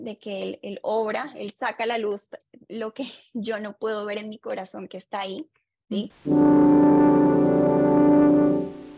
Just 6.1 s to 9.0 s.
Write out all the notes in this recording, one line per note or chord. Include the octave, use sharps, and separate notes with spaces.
F2 D3 F#3 G3 D4